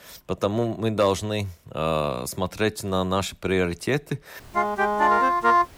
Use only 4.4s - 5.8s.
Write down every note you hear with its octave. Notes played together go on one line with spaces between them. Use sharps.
G#3 F4 F5
G#3 G4 G5
D4 F4 D5
A#4
C4 C5
A#3 F4 A#4